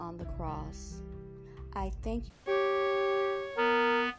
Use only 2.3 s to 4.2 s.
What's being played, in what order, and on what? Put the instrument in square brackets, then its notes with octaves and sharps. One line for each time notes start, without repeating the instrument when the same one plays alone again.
[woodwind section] G4 [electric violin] C#5
[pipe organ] B3 [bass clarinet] A#4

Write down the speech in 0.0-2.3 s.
on the cross. I thank